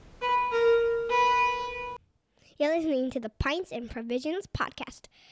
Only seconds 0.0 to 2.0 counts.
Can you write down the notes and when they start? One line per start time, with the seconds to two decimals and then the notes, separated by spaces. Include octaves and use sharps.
0.22 B4
0.51 A#4
1.09 B4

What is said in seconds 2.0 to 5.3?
You're listening to the Pints and Provisions podcast